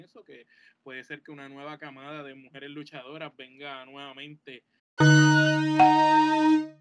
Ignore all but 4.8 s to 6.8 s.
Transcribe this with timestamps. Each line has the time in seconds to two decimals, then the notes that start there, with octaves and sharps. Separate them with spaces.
5.00 D3 D#4 F#6
5.80 F#5 A#5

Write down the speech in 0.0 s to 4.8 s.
eso que puede ser que una nueva camada de mujeres luchadoras venga nuevamente